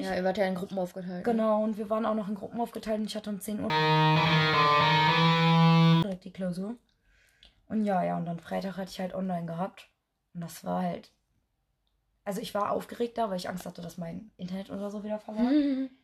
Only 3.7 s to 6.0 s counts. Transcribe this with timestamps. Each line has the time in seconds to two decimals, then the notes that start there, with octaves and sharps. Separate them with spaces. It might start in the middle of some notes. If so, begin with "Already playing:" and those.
Already playing: D#3
4.17 E3
4.27 D#3
4.54 D3
4.81 D#3
5.09 E3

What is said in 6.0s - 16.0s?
direkt die Klausur. Und ja, ja, und dann Freitag hatte ich halt online gehabt. Und das war halt. Also ich war aufgeregt da, weil ich Angst hatte, dass mein Internet oder so wieder. Mhm.